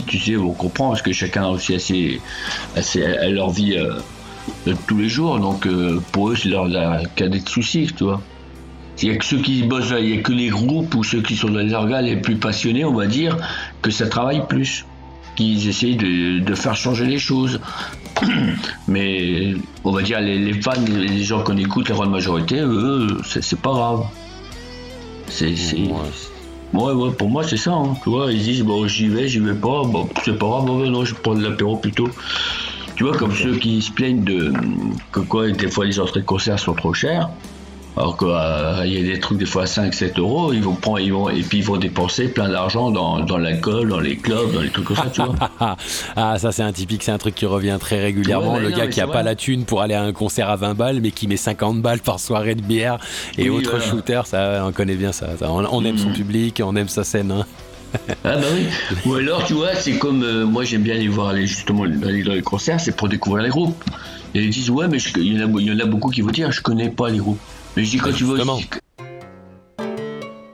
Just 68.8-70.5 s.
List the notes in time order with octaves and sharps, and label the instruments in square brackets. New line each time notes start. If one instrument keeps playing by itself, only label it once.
[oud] C3 F4
F#2
[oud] F#3 G4 D5 [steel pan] A3
[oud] D3
C#5